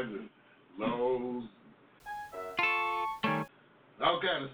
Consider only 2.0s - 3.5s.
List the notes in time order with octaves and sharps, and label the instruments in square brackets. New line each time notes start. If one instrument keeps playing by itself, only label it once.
[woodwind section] G#5
F#2 E5
[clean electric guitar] F4 A4 [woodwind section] A5 C#6
[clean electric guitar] D#3 G3 A3 [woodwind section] C#5 G#5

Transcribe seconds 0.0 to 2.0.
and lows,